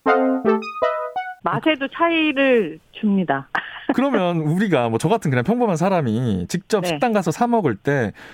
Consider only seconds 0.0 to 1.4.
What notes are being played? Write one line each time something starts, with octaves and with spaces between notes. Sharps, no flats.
C4 A4 C5 D#5 F5 F#5
A3 G4 A4
D#6
B4 D#5 E5
F#5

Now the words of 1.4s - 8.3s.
맛에도 차이를 줍니다. 그러면 우리가 뭐 저 같은 그냥 평범한 사람이 직접 네. 식당 가서 사 먹을 때